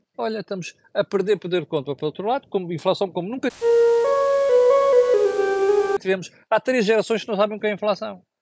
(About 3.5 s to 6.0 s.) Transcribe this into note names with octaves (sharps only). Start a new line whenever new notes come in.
A#4
C#5
B4
C#5
B4
B4
G#4
G4
G4
G4
G#4
G4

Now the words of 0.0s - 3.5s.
Olha, estamos a perder poder de compra para o outro lado, como inflação como nunca